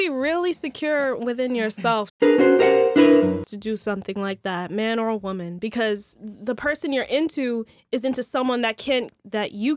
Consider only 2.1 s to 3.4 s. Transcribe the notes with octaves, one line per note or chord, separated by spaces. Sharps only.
D4 G#4 A#4 B4
C#4 F#4 C5
G4 A#4 C5 F5 F#5
D4 E4 A#4 B4
F#2